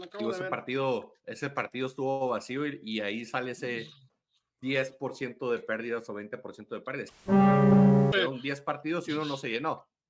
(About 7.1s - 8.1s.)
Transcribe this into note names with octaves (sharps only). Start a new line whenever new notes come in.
C#3 G3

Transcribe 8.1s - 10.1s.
Eran 10 partidos y uno no se llenó.